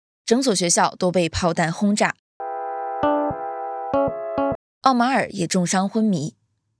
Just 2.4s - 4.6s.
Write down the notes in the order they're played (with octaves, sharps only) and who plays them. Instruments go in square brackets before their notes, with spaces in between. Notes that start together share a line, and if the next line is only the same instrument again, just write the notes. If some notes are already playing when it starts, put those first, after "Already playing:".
Already playing: [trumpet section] F4 G#4 B4 E5 G5
[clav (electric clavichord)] D4
[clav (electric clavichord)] C#4 [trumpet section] F4 G#4 C#5 E5
[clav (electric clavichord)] C#4